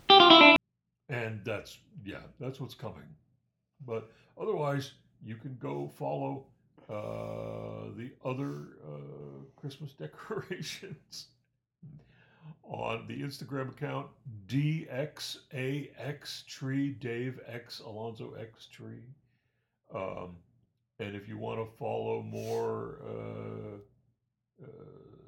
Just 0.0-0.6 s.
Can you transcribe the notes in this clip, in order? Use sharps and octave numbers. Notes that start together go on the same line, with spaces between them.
G4
F4
E4
D4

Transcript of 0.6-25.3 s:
and that's, yeah, that's what's coming. But otherwise, you can go follow uh, the other uh, Christmas decorations on the Instagram account DXAX Tree, Dave X Alonso X Tree. Um, and if you want to follow more uh, uh,